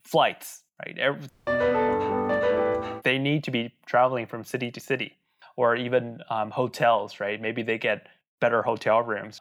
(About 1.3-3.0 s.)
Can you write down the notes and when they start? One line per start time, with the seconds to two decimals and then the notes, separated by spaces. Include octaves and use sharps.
1.47 B2 D5
1.60 B4
1.68 B3
1.74 A4
1.88 G2
2.08 G3 B3
2.29 A2 D5
2.43 B4
2.50 A3 E4
2.56 G4
2.70 A2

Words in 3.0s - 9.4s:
They need to be traveling from city to city, or even um, hotels, right? Maybe they get better hotel rooms.